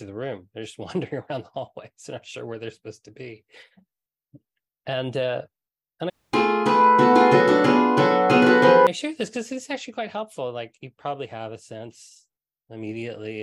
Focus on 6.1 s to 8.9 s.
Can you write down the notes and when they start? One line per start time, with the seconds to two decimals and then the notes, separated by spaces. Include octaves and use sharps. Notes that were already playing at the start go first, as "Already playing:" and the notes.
6.33 A3 F4 G#4
6.66 A3 G#4 B4
6.98 B3 F#4 A4
7.15 F4 G#4
7.31 F#3 F#4 A4
7.48 D4 F#4
7.64 B3 F4 G#4
7.97 F#3 F#4 A4
8.30 B3 F4 G#4
8.42 F#4 A4 B4
8.62 F3 G#4 B4